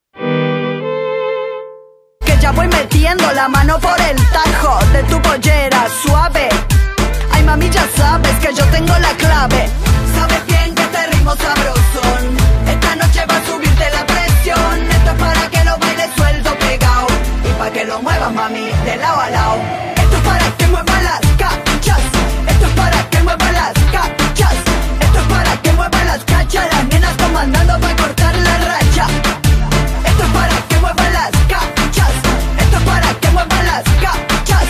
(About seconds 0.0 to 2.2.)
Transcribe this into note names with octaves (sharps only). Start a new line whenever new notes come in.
D#3 G3 B3 G4 B4
A4 C5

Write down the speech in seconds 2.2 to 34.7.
Que ya voy metiendo la mano por el tajo de tu pollera suave. Ay mami, ya sabes que yo tengo la clave. Sabes bien que te ritmo sabrosón Esta noche va a subirte la presión. Esto es para que lo bailes sueldo pegado Y para que lo muevas mami, de lado a lado. Esto es para que muevas las cachas Esto es para que muevas las cachas Esto es para que muevas las cachas. Las nenas comandando para cortar